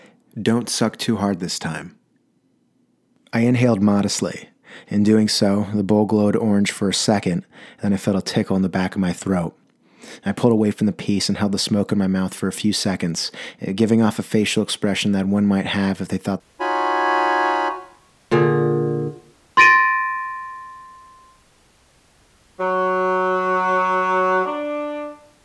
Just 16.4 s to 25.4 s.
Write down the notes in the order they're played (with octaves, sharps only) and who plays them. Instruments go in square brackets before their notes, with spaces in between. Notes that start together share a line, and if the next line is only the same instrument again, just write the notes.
[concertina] D#4 F4 F#4 C#5 G#5 B5
[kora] A#2 D3 G#4
[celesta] C6 A6 A#6 D7 D#7
[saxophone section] F#3
D4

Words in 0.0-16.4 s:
Don't suck too hard this time. I inhaled modestly. In doing so, the bowl glowed orange for a second, then I felt a tickle in the back of my throat. I pulled away from the piece and held the smoke in my mouth for a few seconds, eh, giving off a facial expression that one might have if they thought